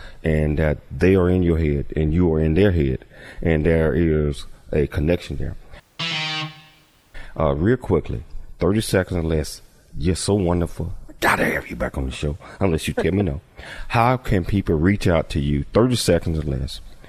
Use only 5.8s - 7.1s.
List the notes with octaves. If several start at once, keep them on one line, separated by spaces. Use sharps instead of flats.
E3
D#3